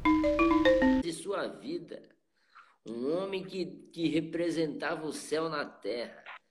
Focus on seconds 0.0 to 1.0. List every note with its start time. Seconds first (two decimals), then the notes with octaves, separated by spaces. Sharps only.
0.05 D#4
0.24 D5
0.39 E4
0.51 D#4
0.65 C5
0.82 C4